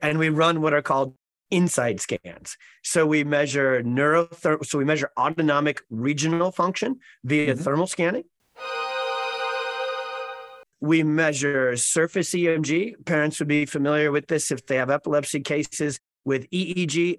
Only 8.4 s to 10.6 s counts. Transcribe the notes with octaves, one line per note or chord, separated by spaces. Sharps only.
A#4 C5 G5 D#6 F#6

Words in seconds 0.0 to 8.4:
And we run what are called Insight scans. So we measure neurother- so we measure autonomic regional function via Mhm. thermal scanning.